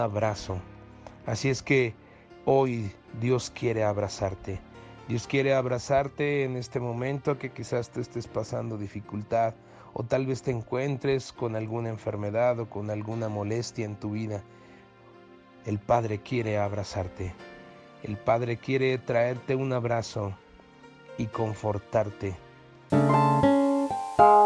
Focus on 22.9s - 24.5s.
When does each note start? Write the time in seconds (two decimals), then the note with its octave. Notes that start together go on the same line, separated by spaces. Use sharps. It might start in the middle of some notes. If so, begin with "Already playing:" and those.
22.92 C#3 A3 D4
23.09 A5 C6
23.43 C#4
23.91 G5
24.19 G#3 F5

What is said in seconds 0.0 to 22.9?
abrazo. Así es que hoy Dios quiere abrazarte. Dios quiere abrazarte en este momento que quizás te estés pasando dificultad o tal vez te encuentres con alguna enfermedad o con alguna molestia en tu vida. El Padre quiere abrazarte. El Padre quiere traerte un abrazo y confortarte.